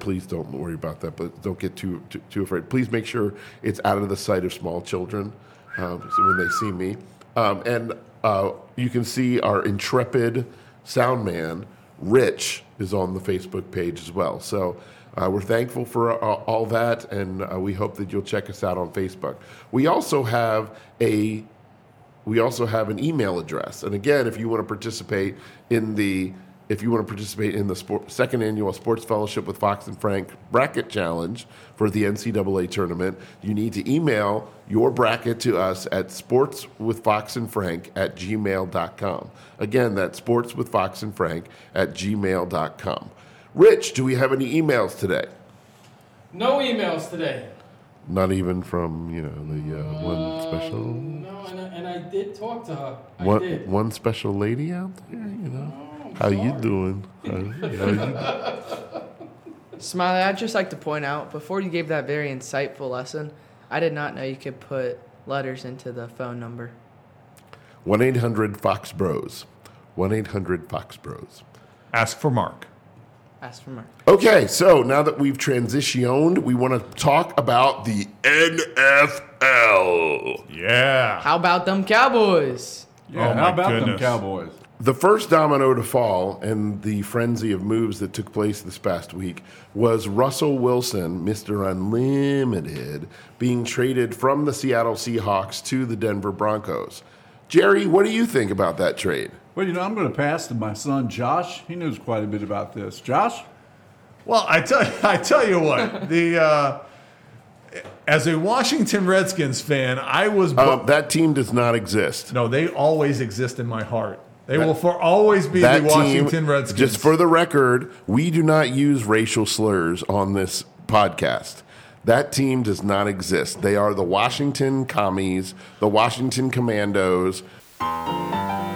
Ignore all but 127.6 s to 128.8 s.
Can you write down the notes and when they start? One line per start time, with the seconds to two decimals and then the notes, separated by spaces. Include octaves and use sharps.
127.80 E2 C6
128.06 D3 F3 A#5
128.32 G2 A5
128.49 G5
128.59 F3